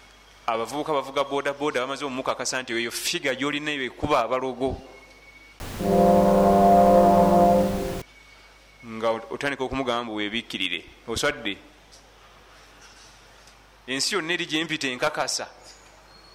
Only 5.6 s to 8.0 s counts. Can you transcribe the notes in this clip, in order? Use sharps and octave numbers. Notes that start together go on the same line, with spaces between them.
G2 F3